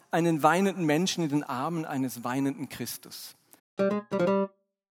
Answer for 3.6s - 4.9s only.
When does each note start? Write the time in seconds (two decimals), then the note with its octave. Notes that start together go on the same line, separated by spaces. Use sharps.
3.79 G3
3.91 G#3
4.13 G3
4.19 F3
4.27 G3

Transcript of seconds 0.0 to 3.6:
einen weinenden Menschen in den Armen eines weinenden Christus.